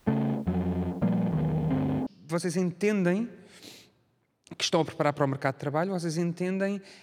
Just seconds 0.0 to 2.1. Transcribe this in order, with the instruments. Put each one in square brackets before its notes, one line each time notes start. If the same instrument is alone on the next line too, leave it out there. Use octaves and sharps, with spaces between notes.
[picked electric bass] C#3 A3
F2 F#3
A#2 F3 G3 A#3
E1 B1 D#3
D2 G2 D3 C4